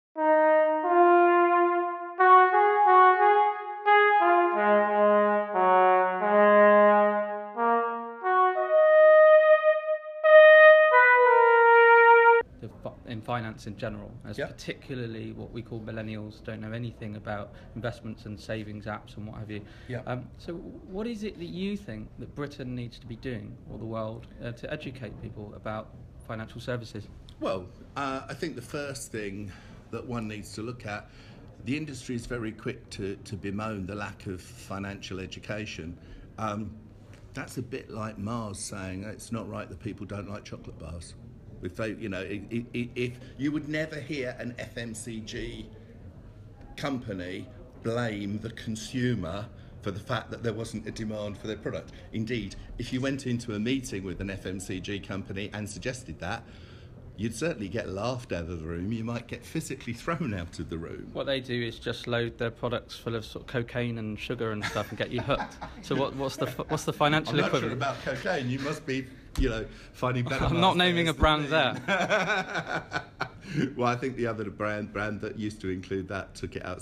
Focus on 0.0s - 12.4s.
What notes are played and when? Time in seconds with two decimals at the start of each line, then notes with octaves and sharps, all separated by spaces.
0.17 D#4
0.85 F4
2.19 F#4
2.53 G#4
2.86 F#4
3.19 G#4
3.86 G#4
4.21 F4
4.55 G#3
4.88 G#3
5.55 F#3
6.22 G#3
7.57 A#3
8.24 F#4
8.58 D#5
10.25 D#5
10.93 B4
11.26 A#4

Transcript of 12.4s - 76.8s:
the, in finance in general, as yep. particularly what we call millennials don't know anything about investments and savings apps and what have you. Yep. Um, so, what is it that you think that Britain needs to be doing, or the world, uh, to educate people about financial services? Well, uh, I think the first thing that one needs to look at the industry is very quick to, to bemoan the lack of financial education. Um, that's a bit like Mars saying it's not right that people don't like chocolate bars. If they, you know, if you would never hear an FMCG company blame the consumer for the fact that there wasn't a demand for their product. Indeed, if you went into a meeting with an FMCG company and suggested that, you'd certainly get laughed out of the room. You might get physically thrown out of the room. What they do is just load their products full of sort of cocaine and sugar and stuff and get you hooked. so what, what's the what's the financial I'm not equivalent? Sure about cocaine, you must be, you know, finding better. I'm not naming a brand there. well, I think the other brand brand that used to include that took it out